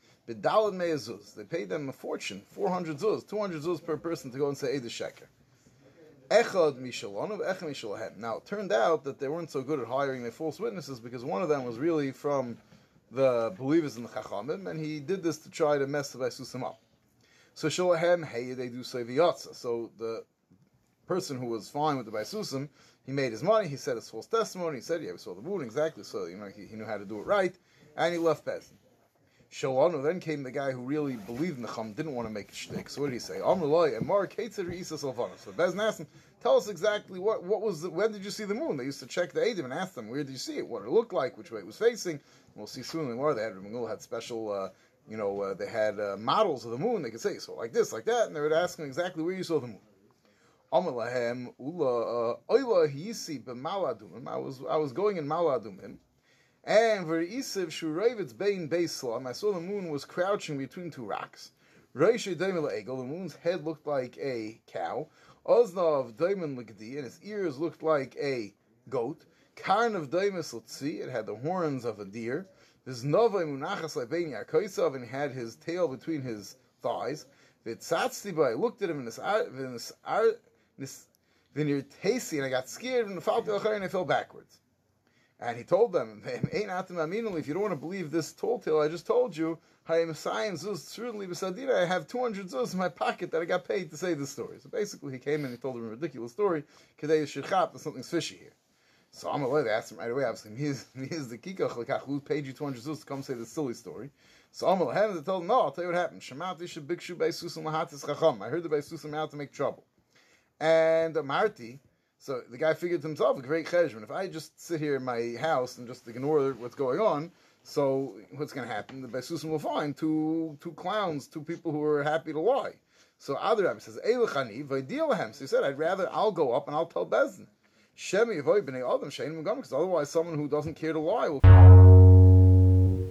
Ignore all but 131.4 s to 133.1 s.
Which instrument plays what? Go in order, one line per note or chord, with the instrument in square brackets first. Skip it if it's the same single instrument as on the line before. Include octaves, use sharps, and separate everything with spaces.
[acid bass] F#2